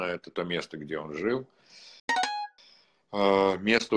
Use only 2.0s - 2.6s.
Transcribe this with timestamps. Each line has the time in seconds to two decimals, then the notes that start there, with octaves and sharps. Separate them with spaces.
2.09 A#5
2.16 F#5
2.23 G#5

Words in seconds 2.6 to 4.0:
Место